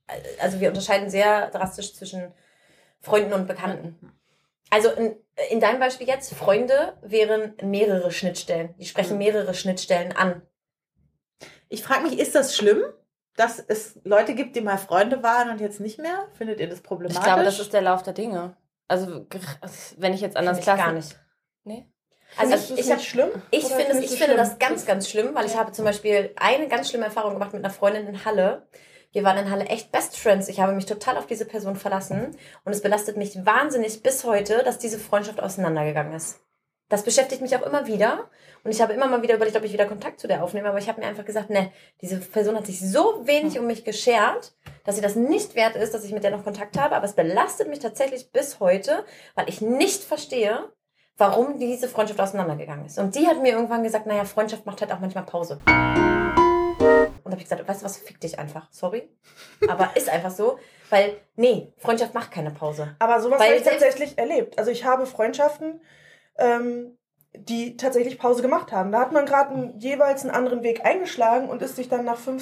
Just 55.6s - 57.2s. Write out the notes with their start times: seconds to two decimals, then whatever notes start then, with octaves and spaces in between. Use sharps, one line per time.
55.67 B1 C#7
55.96 G#3 D#4 F4
56.37 F4 B5
56.80 C4 D4 G4 A#4 D#5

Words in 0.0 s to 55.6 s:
also wir unterscheiden sehr drastisch zwischen Freunden und Bekannten. Also in, in deinem Beispiel jetzt, Freunde wären mehrere Schnittstellen. Die sprechen Mhm. mehrere Schnittstellen an. Ich frage mich, ist das schlimm, dass es Leute gibt, die mal Freunde waren und jetzt nicht mehr? Findet ihr das problematisch? ich glaube, das ist der Lauf der Dinge. Also gr- wenn ich jetzt an das Finde ich Klassen... gar nicht. Nee? Also es ich, ich, hab, nicht schlimm? ich finde, es- ich du finde schlimm? das ganz, ganz schlimm, weil ich habe zum Beispiel eine ganz schlimme Erfahrung gemacht mit einer Freundin in Halle. Wir waren in Halle echt Best Friends. Ich habe mich total auf diese Person verlassen und es belastet mich wahnsinnig bis heute, dass diese Freundschaft auseinandergegangen ist. Das beschäftigt mich auch immer wieder und ich habe immer mal wieder überlegt, ob ich wieder Kontakt zu der aufnehme, aber ich habe mir einfach gesagt, ne, diese Person hat sich so wenig um mich geschert, dass sie das nicht wert ist, dass ich mit der noch Kontakt habe, aber es belastet mich tatsächlich bis heute, weil ich nicht verstehe, warum diese Freundschaft auseinandergegangen ist. Und die hat mir irgendwann gesagt, naja, Freundschaft macht halt auch manchmal Pause.